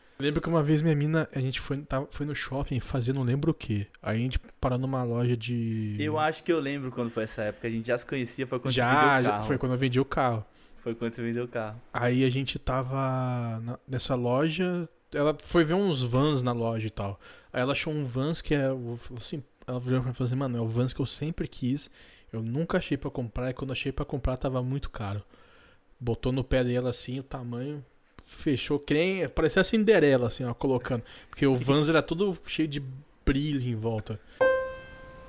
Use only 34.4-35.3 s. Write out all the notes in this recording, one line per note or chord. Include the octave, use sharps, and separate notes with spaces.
C5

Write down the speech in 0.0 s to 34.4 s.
Lembro que uma vez minha mina, a gente foi, tava, foi no shopping fazer não lembro o que. Aí a gente parou numa loja de. Eu acho que eu lembro quando foi essa época, a gente já se conhecia, foi quando você já, vendeu o já carro. foi quando eu vendi o carro. Foi quando você vendeu o carro. Aí a gente tava na- nessa loja. Ela foi ver uns vans na loja e tal. Aí ela achou um vans que é. Assim, ela virou pra mim e falou assim: Mano, é o vans que eu sempre quis. Eu nunca achei pra comprar. E quando achei pra comprar, tava muito caro. Botou no pé dela assim, o tamanho. Fechou, que nem. Parecia a Cinderela, assim, ó, colocando. Porque o vans era todo cheio de brilho em volta.